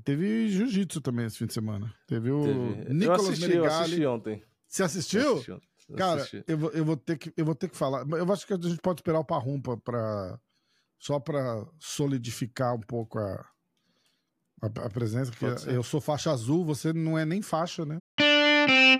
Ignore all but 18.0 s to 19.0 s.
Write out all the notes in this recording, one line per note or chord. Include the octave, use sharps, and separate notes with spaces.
D4
C4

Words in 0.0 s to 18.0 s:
Teve jiu-jitsu também esse fim de semana. Teve o teve. Nicolas eu assisti, Merigali. Eu assisti ontem. Você assistiu? Assisti ontem. Cara, eu vou, eu, vou ter que, eu vou ter que falar. Eu acho que a gente pode esperar o Parrumpa pra, só para solidificar um pouco a, a, a presença, porque eu sou faixa azul, você não é nem faixa, né?